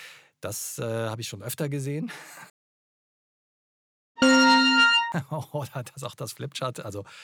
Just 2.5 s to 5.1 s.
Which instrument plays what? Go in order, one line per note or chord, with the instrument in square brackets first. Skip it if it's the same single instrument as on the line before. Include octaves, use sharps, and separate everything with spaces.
[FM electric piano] C4 [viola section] A#5 [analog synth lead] F6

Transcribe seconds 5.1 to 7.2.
Oder dass auch das Flipchart, also